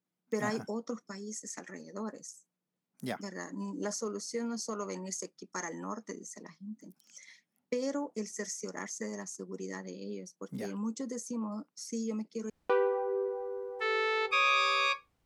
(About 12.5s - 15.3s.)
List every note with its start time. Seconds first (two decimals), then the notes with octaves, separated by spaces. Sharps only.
12.69 G4 B4
13.80 A4
14.32 C#5 D6 D#6